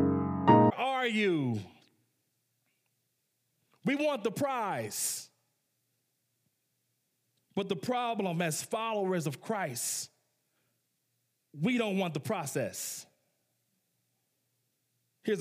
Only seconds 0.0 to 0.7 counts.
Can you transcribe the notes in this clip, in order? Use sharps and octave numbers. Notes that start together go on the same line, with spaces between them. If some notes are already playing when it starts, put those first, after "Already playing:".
Already playing: F#2 C#3 G#3 D#4
A#2 G#3 D#4 A#5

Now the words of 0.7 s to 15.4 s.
are you? We want the prize. But the problem as followers of Christ, we don't want the process. Here's